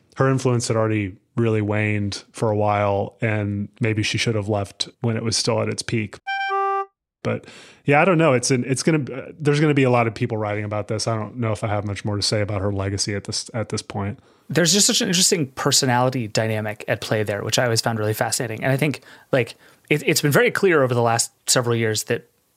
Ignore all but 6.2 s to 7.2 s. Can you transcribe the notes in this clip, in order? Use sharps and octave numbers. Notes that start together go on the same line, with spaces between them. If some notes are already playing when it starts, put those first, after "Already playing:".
G5
G5
G4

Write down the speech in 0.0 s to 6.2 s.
her influence had already really waned for a while and maybe she should have left when it was still at its peak.